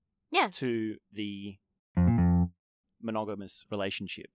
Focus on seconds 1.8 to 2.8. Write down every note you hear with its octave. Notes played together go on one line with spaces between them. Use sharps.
F2
A#2
F2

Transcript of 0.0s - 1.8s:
Yeah. to the